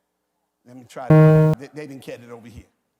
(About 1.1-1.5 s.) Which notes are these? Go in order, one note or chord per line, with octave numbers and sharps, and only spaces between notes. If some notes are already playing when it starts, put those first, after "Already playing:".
Already playing: D#3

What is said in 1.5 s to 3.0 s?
They, they didn't get it over here.